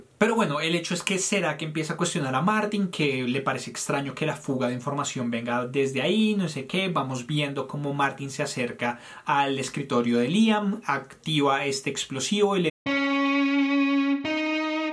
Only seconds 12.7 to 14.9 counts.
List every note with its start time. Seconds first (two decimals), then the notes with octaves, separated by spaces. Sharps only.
12.87 C#4
14.25 D#4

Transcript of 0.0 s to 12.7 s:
Pero bueno, el hecho es que será que empieza a cuestionar a Martin, que le parece extraño que la fuga de información venga desde ahí, no sé qué. Vamos viendo cómo Martin se acerca al escritorio de Liam, activa este explosivo y le